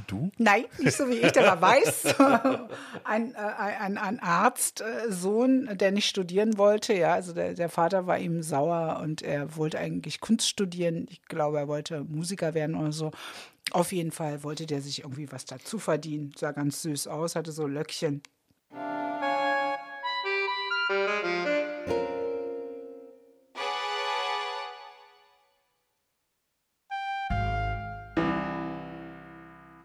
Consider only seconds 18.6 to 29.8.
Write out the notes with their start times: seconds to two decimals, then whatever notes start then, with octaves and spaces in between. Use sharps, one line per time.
18.73 C3 D4 F5
19.22 C#5 G#5
20.05 B5
20.25 G4
20.48 B5
20.71 F6
20.90 G3
21.07 G#3
21.23 F3
21.45 D4
21.87 C4 C#4 F4 A#4
23.57 G#4 B4 C#5 F#5 A5 D6
26.91 G5
27.30 G#1 F5
28.17 C2 E3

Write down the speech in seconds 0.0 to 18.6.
du? Nein, nicht so wie ich, der war weiß. ein, äh, ein, ein Arztsohn, der nicht studieren wollte. Ja, also der, der Vater war ihm sauer und er wollte eigentlich Kunst studieren. Ich glaube, er wollte Musiker werden oder so. Auf jeden Fall wollte der sich irgendwie was dazu verdienen. Sah ganz süß aus, hatte so Löckchen.